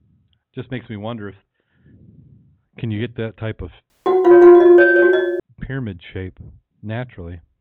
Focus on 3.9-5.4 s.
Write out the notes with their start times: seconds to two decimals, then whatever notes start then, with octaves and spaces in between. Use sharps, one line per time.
4.06 F#4 F#5
4.25 F4 F5
4.31 C#5
4.42 F4 F5
4.55 F#4
4.60 D#5
4.78 C#5
4.96 C#5
5.02 F#4
5.13 D#5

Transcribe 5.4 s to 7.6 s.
pyramid shape naturally?